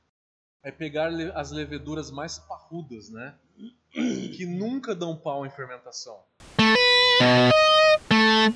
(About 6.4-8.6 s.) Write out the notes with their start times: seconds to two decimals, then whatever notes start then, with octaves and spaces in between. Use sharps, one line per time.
6.59 A3
6.75 B4
7.20 B2
7.50 D#5
8.11 A3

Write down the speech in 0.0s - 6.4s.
é pegar as leveduras mais parrudas, né? Que nunca dão pau em fermentação.